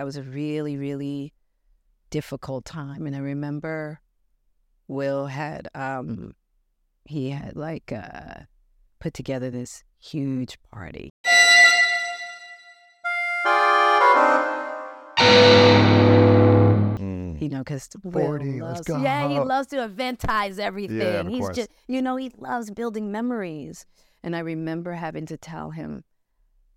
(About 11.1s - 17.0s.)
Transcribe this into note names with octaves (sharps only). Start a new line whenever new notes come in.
F5 B6
F5
F4 G#4 D5 G5
F#4 B4 C#5 F5
C4 D4 D#4
G#2 B3 B4 G5 A#5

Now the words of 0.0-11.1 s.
That was a really, really difficult time. And I remember Will had um he had like uh put together this huge party.